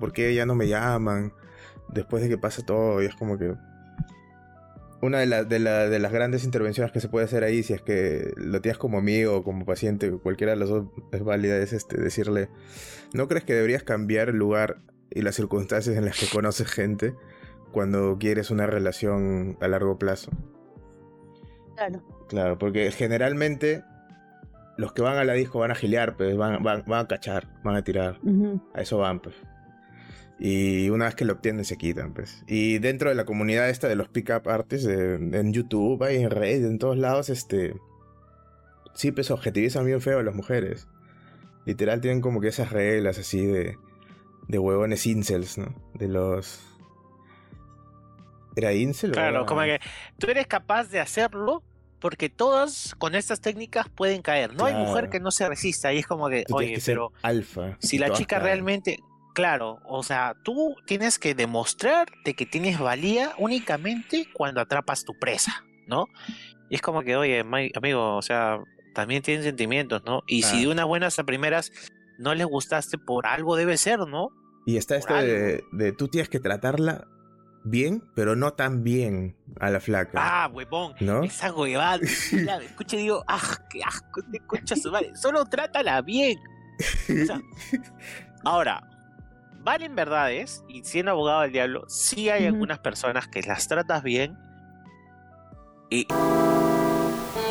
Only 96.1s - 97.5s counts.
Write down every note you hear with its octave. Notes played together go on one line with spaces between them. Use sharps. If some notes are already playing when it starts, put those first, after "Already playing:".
Already playing: C#3 E3 A#3 E4 G4
A3